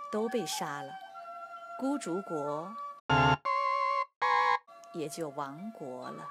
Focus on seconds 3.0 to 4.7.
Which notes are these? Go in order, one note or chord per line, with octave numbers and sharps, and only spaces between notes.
D2 C3 G#4 A4 F5 F6
C#5 C6
B4 G#5 A#5 C6 C#6